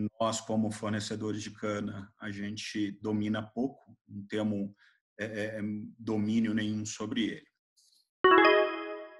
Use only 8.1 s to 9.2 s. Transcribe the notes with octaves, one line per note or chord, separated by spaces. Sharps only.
F#4
E4
G#4
D#5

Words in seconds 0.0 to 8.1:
nós, como fornecedores de cana, a gente domina pouco, não temos é, é, é, domínio nenhum sobre ele.